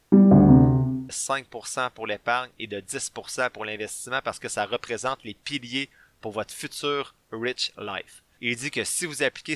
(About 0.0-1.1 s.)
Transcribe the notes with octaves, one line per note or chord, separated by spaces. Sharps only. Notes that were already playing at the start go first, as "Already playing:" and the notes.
G3
D2
C3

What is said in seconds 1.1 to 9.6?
5% pour l'épargne et de 10% pour l'investissement parce que ça représente les piliers pour votre futur rich life. Il dit que si vous appliquez